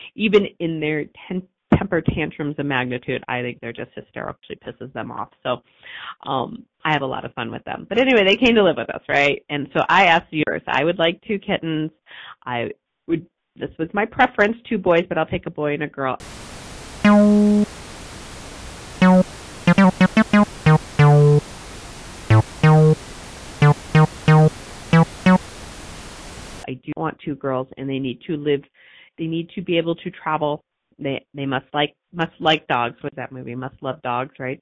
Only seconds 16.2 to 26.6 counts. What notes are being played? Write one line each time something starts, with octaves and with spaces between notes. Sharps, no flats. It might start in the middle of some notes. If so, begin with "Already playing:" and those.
G#3
F#3
F3
G3
F#3
F#3
A3
G#3
D#3
D3
A2
D#3
D3
D#3
D#3
E3
F#3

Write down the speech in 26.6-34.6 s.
I do want two girls and they need to live they need to be able to travel. They they must like must like dogs. What's that movie? Must love dogs, right?